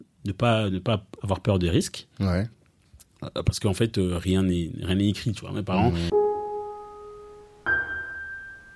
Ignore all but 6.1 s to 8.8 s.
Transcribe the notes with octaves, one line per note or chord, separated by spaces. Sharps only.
G#4
G6